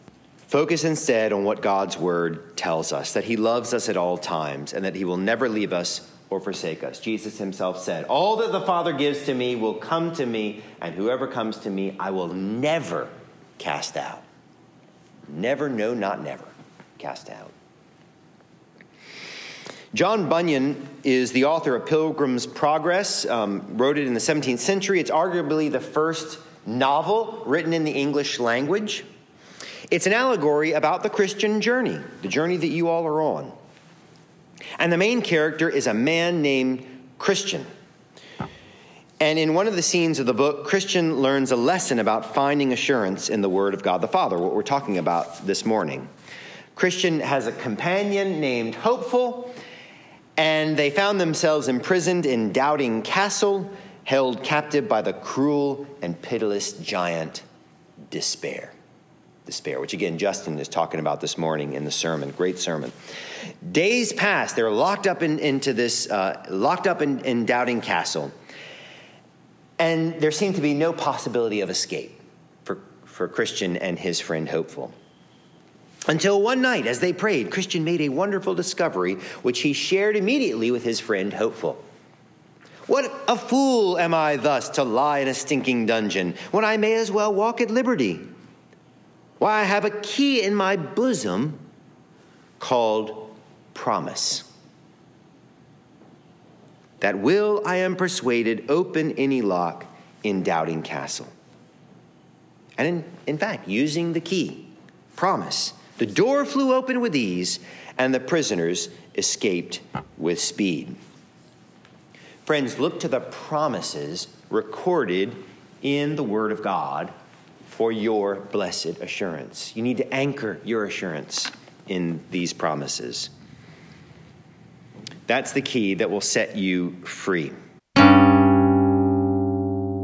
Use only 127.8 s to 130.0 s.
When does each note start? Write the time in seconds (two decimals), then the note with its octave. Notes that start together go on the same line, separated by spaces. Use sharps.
127.96 G2 C#4